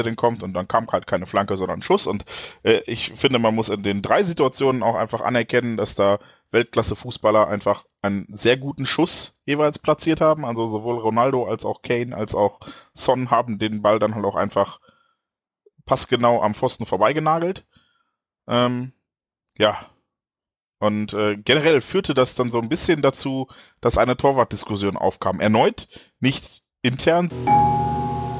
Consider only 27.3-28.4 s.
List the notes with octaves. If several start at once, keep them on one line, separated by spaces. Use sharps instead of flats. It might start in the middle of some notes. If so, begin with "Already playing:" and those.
Already playing: E1
D#2 C#3 G#5
E1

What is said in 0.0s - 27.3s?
er denn kommt, und dann kam halt keine Flanke, sondern ein Schuss. Und äh, ich finde, man muss in den drei Situationen auch einfach anerkennen, dass da Weltklasse-Fußballer einfach einen sehr guten Schuss jeweils platziert haben. Also sowohl Ronaldo als auch Kane als auch Son haben den Ball dann halt auch einfach passgenau am Pfosten vorbeigenagelt. Ähm, ja. Und äh, generell führte das dann so ein bisschen dazu, dass eine Torwartdiskussion aufkam. Erneut nicht intern,